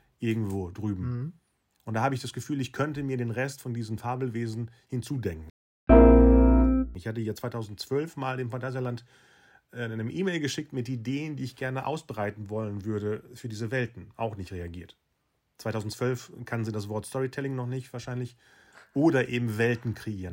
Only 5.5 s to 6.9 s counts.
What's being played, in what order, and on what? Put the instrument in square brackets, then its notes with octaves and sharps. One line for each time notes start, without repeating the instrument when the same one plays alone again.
[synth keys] A#1 [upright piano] A#3 E4 [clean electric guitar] C4